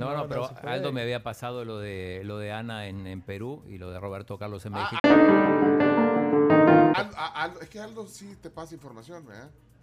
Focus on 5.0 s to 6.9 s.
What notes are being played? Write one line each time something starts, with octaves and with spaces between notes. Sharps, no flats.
D4
D3 D#4
G3
D3
D3
D3 D4
A#3
D3
D3
D#3 D#4
D#3 F4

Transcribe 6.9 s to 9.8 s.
Aldo- ah, Aldo- es que Aldo sí te pasa información, ¿verdad?